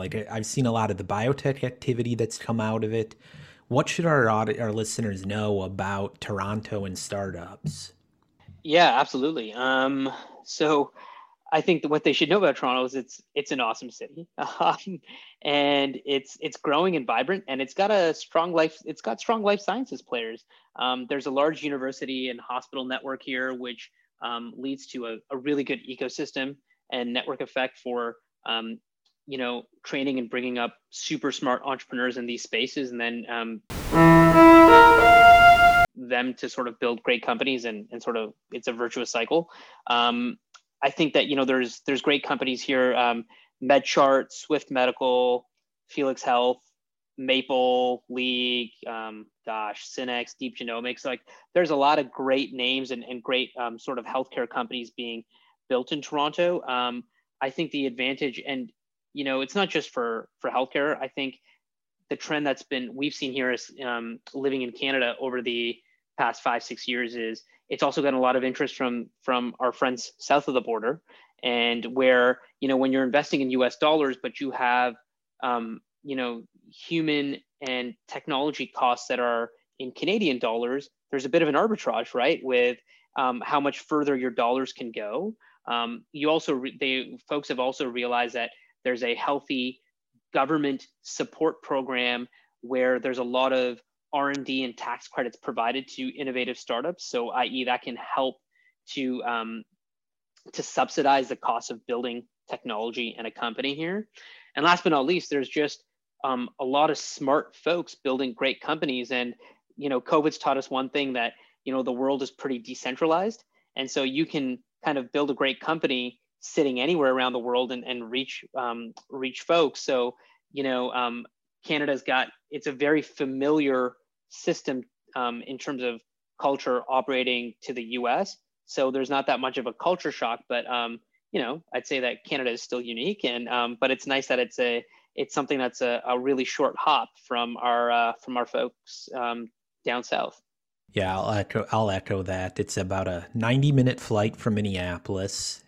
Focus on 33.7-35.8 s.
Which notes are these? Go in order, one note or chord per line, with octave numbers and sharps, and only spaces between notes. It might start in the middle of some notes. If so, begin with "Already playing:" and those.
E3
E4
A#4
F5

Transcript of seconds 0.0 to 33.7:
Like I've seen a lot of the biotech activity that's come out of it. What should our our listeners know about Toronto and startups? Yeah, absolutely. Um, so I think that what they should know about Toronto is it's it's an awesome city, um, and it's it's growing and vibrant, and it's got a strong life. It's got strong life sciences players. Um, there's a large university and hospital network here, which um, leads to a, a, really good ecosystem and network effect for um, you know training and bringing up super smart entrepreneurs in these spaces and then um,